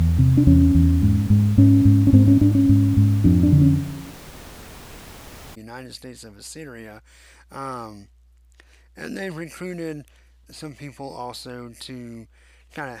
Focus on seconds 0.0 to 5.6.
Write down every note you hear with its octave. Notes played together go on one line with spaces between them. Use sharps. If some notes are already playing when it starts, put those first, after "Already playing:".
Already playing: E2
C3
D4
E2 C#4
E2
G#2
G#2
G#2 C#4
G#2
C#4
G#2 C4
C#4
G#2 D4
C#4
G#2
G#2
F2 D4
D4
D3
C#4